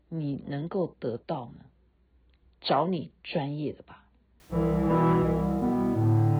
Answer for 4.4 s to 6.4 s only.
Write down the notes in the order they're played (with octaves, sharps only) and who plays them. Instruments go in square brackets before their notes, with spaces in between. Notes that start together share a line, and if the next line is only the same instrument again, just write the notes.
[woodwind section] C2 [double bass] E3
[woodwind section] B2 G3 B3 E4 [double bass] E3
[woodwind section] C2
B2 G3 B3 E4
[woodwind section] A2 [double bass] D3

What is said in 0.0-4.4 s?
你能够得到呢？找你专业的吧，